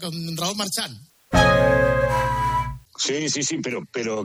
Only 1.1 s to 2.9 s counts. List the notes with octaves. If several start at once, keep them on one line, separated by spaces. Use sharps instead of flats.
A#1 F2 C3 C5 C#5 D#5 G#5
B5